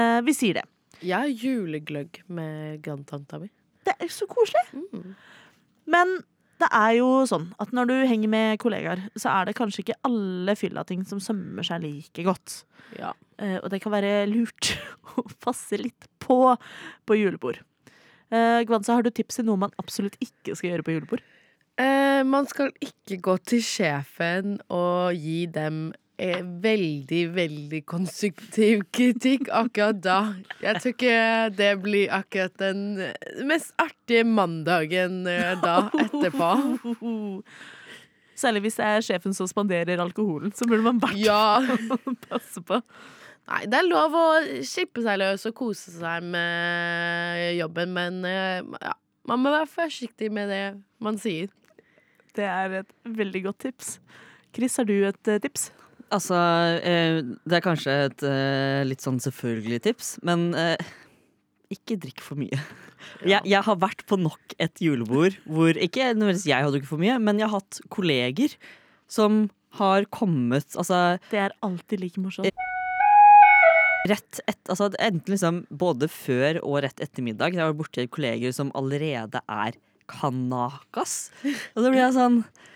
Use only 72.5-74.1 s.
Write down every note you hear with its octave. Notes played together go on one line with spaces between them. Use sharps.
F#5
G#5
F#5
E5
F#5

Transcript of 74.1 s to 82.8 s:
rett et, altså, Enten liksom både før og rett etter middag. Jeg var borti kolleger som allerede er kanakas. Og da blir jeg sånn